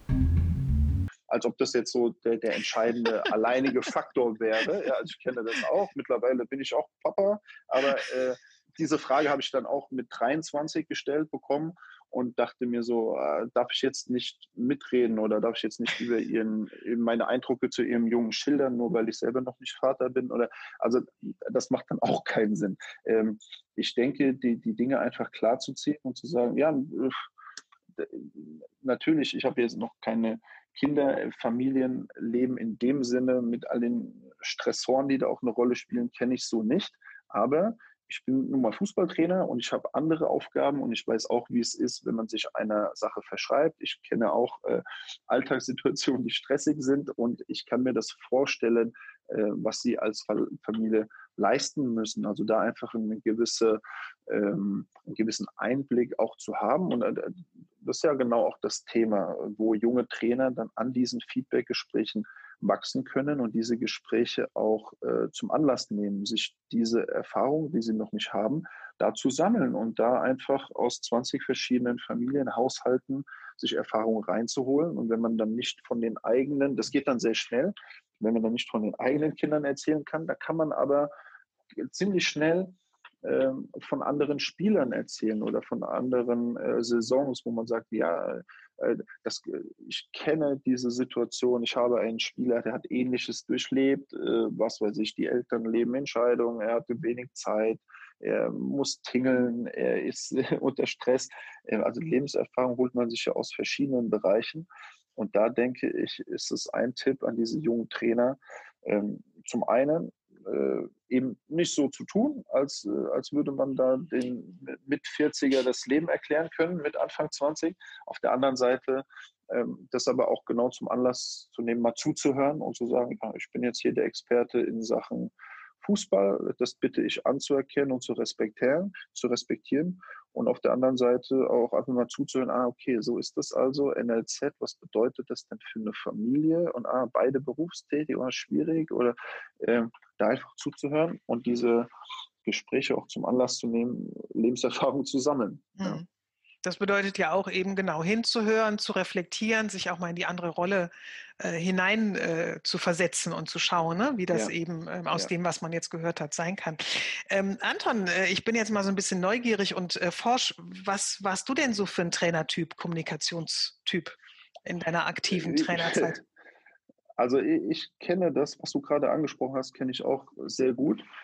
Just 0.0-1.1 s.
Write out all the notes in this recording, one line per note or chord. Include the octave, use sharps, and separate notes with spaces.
B2 C4
E2 F4
E3
C3
D2
F#2